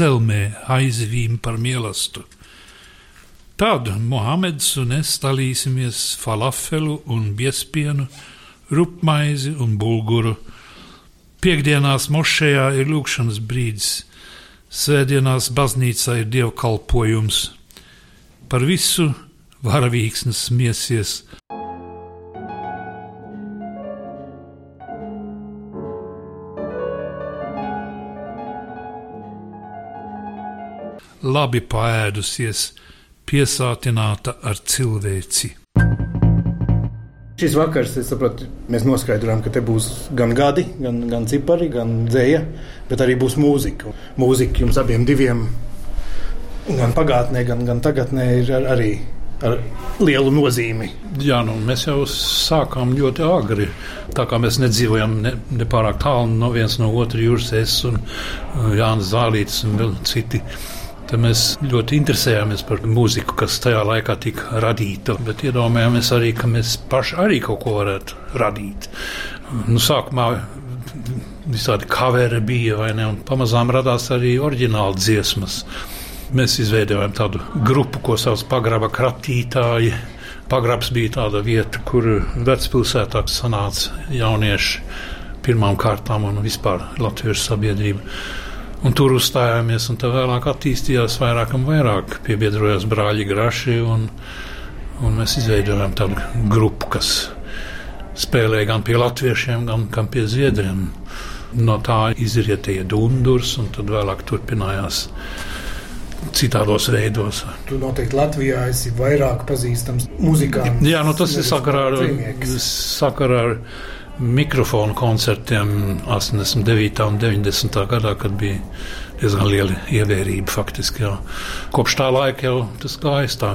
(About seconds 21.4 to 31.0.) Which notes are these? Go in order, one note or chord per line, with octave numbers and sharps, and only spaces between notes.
F2 F3 A3 G#5
A2 F#3 A3 F#5
G#5
F#5
F#5
C#2 C#3 F3 G#3
F5
C#5
D5
F2 C#3 F3 F5
F#5
D2 D3 G#3 F5
F#2 D3 F#3 A3
D2 D3 F#3 A3 D5
B4
C#5
D5
C#5
D5
D5
F2 C#3 G#3 F5
G#5
F#5
D5
C#2 B2 A3 F5
G#5
F#5
F#5
G#5
F#5
G#2 F3 A3
G#5
F#5
F5
F#5
F2 F3 G#3 G#5
F#5
G#5
G#5
F#5
F5
F3 A3 D5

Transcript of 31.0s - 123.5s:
labi paēdusies, piesātināta ar cilvēci. Šis vakars, es saprotu, mēs noskaidrojām, ka te būs gan gadi, gan, gan cipari, gan dzēja, bet arī būs mūzika. Mūzika jums abiem diviem, gan pagātnē, gan, gan tagadnē, ir ar, arī ar lielu nozīmi. Jā, nu, mēs jau sākām ļoti agri. Tā kā mēs nedzīvojam ne, ne pārāk tālu no viens no otra, Jūras es un uh, Jānis Zālītis un vēl citi. Tad mēs ļoti interesējāmies par mūziku, kas tajā laikā tika radīta. Bet iedomājāmies arī, ka mēs paši arī kaut ko varētu radīt. Nu, sākumā visādi kaveri bija, vai ne? Un pamazām radās arī oriģināli dziesmas. Mēs izveidojām tādu grupu, ko sauc par pagraba kratītāji. Pagrabs bija tāda vieta, kur vecpilsētā sanāca jaunieši pirmām kārtām un vispār latviešu sabiedrība. Un tur uzstājāmies, un tā vēlāk attīstījās vairāk un vairāk. Piebiedrojās brāļi Graši, un, un mēs izveidojām tādu grupu, kas spēlēja gan pie latviešiem, gan, gan pie zviedriem. No tā izrietēja dundurs, un tad vēlāk turpinājās citādos veidos. Tu noteikti Latvijā esi vairāk pazīstams muzikām. Jā, nu tas ir sakarā ar, sakarā ar mikrofonu koncertiem 89. un 90. gadā, kad bija diezgan liela ievērība faktiski. Jā. Kopš tā laika jau tas gājas tā